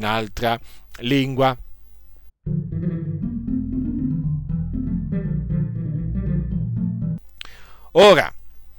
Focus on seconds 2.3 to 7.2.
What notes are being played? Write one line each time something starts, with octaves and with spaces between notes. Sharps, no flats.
A1 D3 F3
G2 E3
F3
E3
D3
E3
E1 G3 A#3
E1 A3 C4
D2 A3 C4
A#3 D4
D3 A3 C4
E3
E1 D3
E1 E3
D2 A3 C4
F3 A3
D3
E3 G3
A#1 D3 F3
A#2 D3 F3
A#2 E3
D3
E3
A#1
G3
A#1 D3 F3
A#2 E3 G3
A#2 F3 A3
E3 G3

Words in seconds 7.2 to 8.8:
Ora,